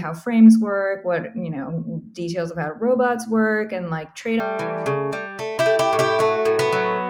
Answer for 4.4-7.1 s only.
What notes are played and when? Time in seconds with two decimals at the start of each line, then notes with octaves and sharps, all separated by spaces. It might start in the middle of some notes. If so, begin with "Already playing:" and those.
Already playing: G3 A3
4.59 E3
4.86 C#3
5.13 G3
5.39 A3
5.59 E4 G4
5.66 A3
5.79 E4 G4
5.93 A2
5.99 E4 G4
6.19 F#3 A3
6.45 A2
6.59 B3
6.72 F#3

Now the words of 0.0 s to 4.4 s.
how frames work, what, you know, details of how robots work, and like trade